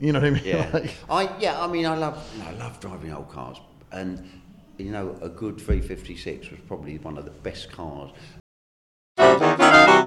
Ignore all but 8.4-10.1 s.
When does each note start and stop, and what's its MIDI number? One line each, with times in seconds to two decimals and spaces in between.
9.19 9.33 42
9.19 9.33 45
9.19 9.33 48
9.19 9.33 55
9.19 9.33 66
9.19 9.33 76
9.40 9.52 40
9.40 9.52 51
9.59 9.68 51
9.59 9.68 59
9.59 9.68 61
9.59 9.68 64
9.59 9.68 65
9.71 9.86 42
9.71 9.86 51
9.71 9.86 63
9.71 9.86 77
9.86 9.98 48
9.86 9.98 52
9.86 9.98 55
9.86 9.98 66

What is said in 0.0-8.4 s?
You know what I mean? Yeah, Like, I yeah. I mean, I love I love driving old cars, and you know, a good 356 was probably one of the best cars.